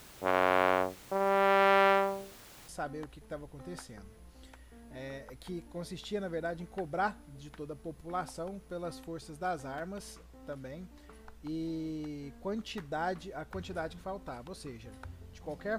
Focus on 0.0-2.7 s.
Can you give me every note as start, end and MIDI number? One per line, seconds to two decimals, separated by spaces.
0.23 0.87 42
1.13 2.34 55